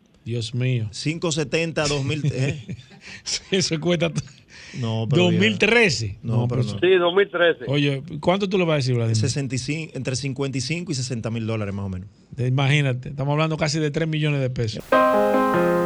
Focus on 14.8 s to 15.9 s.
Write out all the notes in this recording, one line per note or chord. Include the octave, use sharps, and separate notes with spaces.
C4 C5 D#5
G#3
C4
F3